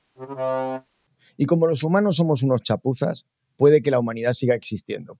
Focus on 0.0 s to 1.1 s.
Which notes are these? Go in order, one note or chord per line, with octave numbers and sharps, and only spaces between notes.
C3
C#3
C3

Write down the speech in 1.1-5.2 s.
Y como los humanos somos unos chapuzas, puede que la humanidad siga existiendo.